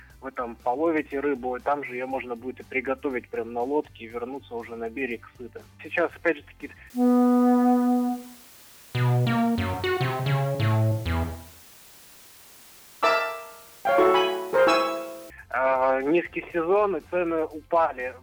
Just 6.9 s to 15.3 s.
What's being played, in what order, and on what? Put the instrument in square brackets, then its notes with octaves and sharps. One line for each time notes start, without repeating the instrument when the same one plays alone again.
[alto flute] B3
[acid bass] B2
A#3
F#2
F#4
C3
C#3
A2
E2
[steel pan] A#4 E5 A5 D6 E6
C#5 F5 G5
E4 F#4 A4 C#6
G#5 B5
G#4 A#4 C5
E4 G#5 C#6 E6